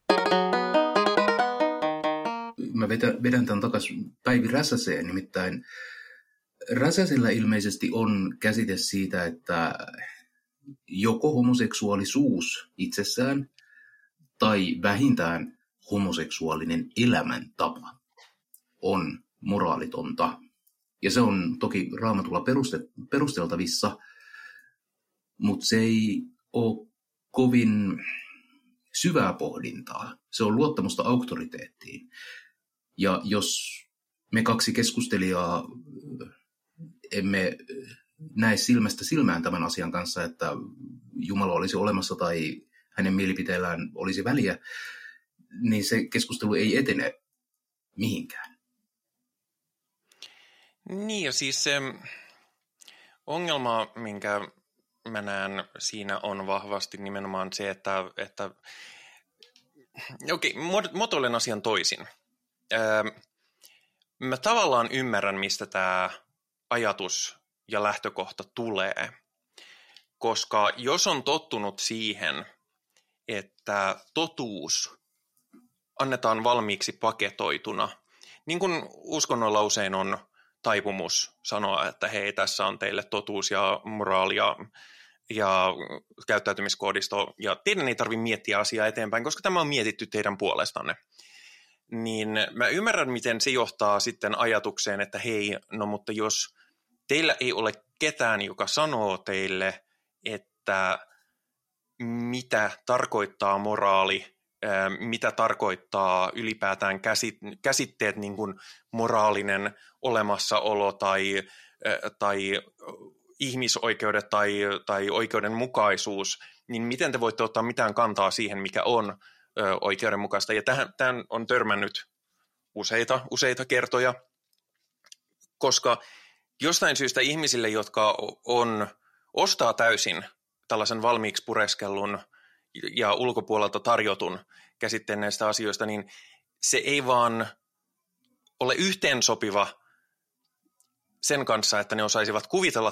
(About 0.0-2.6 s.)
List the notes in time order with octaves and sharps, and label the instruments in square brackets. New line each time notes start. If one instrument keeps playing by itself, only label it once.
[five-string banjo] F#3 G#4
A#4
G#4
F#3
B3
D#4
G#3 G#4
G#4
G#3 B4
A#4
B3 F#5
D#4
D#3
D#3
A#3